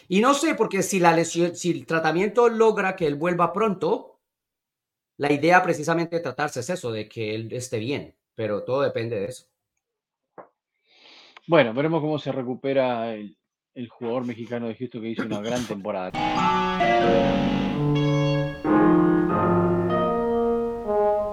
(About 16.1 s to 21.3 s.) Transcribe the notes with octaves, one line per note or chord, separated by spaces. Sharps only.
B3 D#4 G5 G#5
F#3 A5 D6 E6
A#2 A#3 D5 F5
F#1 G3 B3 A#4 C#5
D3
C#5
D#3 F3 G#3
G#1 F3 D#6
A#3 D#5
G#3